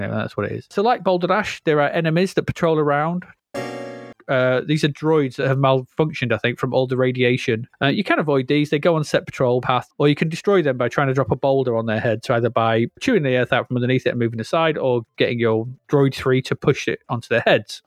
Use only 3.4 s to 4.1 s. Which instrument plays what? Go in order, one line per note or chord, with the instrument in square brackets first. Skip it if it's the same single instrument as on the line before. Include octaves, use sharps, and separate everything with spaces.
[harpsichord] B2 F#3 A#3 D4 [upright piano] C#4